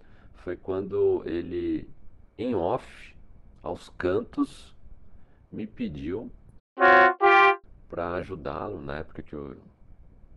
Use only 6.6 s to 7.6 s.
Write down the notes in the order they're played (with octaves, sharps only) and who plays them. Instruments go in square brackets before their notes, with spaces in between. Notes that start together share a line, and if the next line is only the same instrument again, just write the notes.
[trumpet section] C4 F4 F#4 C#5
F4 G4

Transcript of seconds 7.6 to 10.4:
para ajudá-lo, na época que eu